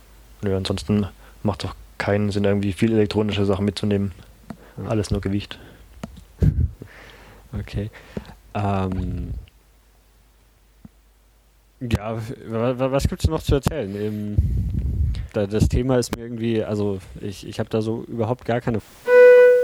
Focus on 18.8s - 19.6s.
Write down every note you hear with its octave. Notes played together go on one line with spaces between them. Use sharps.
B4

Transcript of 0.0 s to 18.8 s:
nö, ansonsten macht es auch keinen Sinn, irgendwie viel elektronische Sachen mitzunehmen. Ja. Alles nur Gewicht. Okay. Ähm, ja, was gibt es noch zu erzählen? Eben, das Thema ist mir irgendwie, also ich, ich habe da so überhaupt gar keine